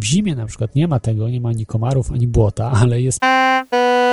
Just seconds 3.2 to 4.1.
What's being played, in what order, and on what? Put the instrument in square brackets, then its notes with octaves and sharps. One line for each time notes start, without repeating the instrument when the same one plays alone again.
[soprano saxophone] C4
B3